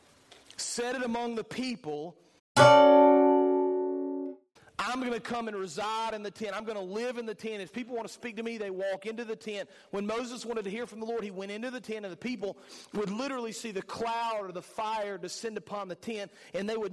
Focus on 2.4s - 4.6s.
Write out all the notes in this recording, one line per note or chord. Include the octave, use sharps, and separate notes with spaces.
C#4 F#4 A4 D5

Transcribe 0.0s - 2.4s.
set it among the people,